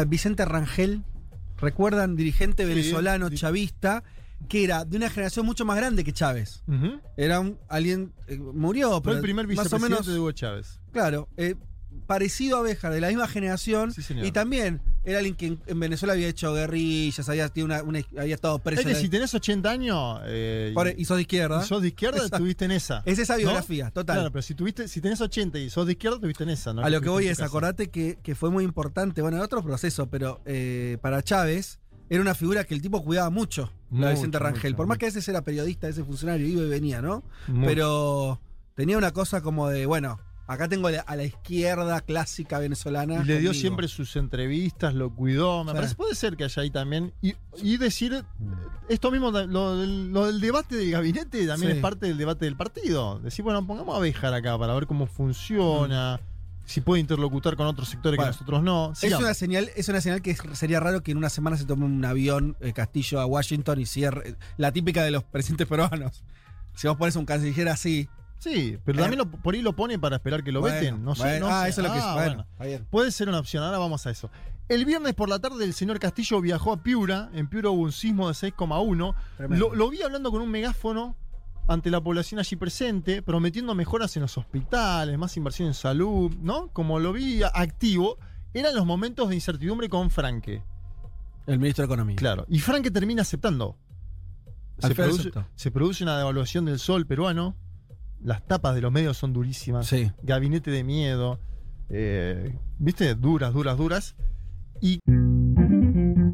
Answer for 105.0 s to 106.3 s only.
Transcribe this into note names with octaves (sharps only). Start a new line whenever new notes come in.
B1 B2
D2 F3 G#3 A#3
G3 C4 D4
D1 G1 F2 B3
B1 F3
F#1 F3